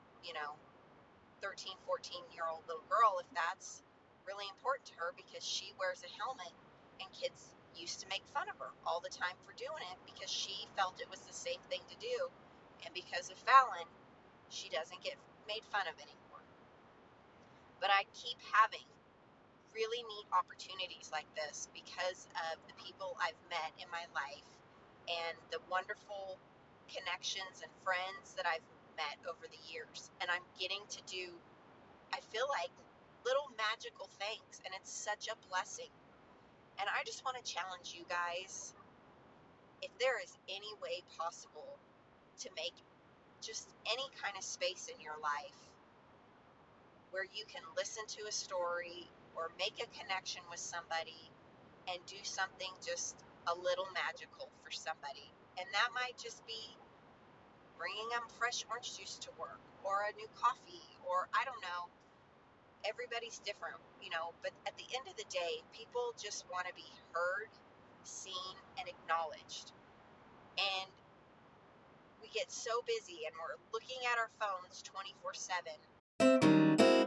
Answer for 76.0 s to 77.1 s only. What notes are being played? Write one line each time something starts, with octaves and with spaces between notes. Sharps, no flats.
C4 E5
D#3 F#3 G3 C#4 D4
G#3 A#3 C4 E4 F#4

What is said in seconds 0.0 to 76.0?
you know, 13, 14 year old little girl if that's really important to her because she wears a helmet and kids used to make fun of her all the time for doing it because she felt it was the safe thing to do. And because of Fallon, she doesn't get made fun of anymore. But I keep having really neat opportunities like this because of the people I've met in my life and the wonderful connections and friends that I've met over the years. And I'm getting to do, I feel like, little magical things, and it's such a blessing. And I just want to challenge you guys if there is any way possible to make just any kind of space in your life where you can listen to a story or make a connection with somebody and do something just a little magical for somebody. And that might just be bringing them fresh orange juice to work or a new coffee or I don't know. Everybody's different, you know, but at the end of the day, people just want to be heard, seen, and acknowledged. And we get so busy and we're looking at our phones 24 7